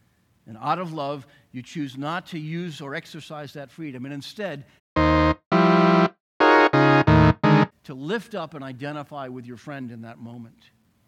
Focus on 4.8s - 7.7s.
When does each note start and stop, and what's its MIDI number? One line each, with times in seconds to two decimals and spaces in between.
4.96 5.32 39
4.96 5.32 63
4.96 5.32 72
5.52 6.06 53
5.52 6.06 55
5.52 6.06 64
6.40 6.67 63
6.40 6.67 65
6.40 6.67 66
6.40 6.67 68
6.40 6.67 70
6.40 6.67 73
6.73 7.01 49
6.73 7.01 63
6.73 7.01 65
6.73 7.01 68
7.07 7.30 39
7.07 7.30 45
7.07 7.30 51
7.44 7.63 50
7.44 7.63 51
7.44 7.63 56